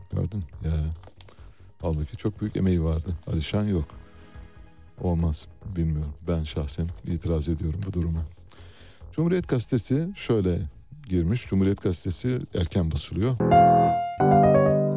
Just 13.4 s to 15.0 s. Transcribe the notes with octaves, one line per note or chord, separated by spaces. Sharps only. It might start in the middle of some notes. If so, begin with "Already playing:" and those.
Already playing: E2 B2 G#3 C4
F5
D3 G3 B3 F#5
F5
D#5
C#5
D#5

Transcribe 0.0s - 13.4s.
Gördün ya. Halbuki çok büyük emeği vardı. Alişan yok. Olmaz. Bilmiyorum. Ben şahsen itiraz ediyorum bu duruma. Cumhuriyet Gazetesi şöyle girmiş. Cumhuriyet Gazetesi erken basılıyor.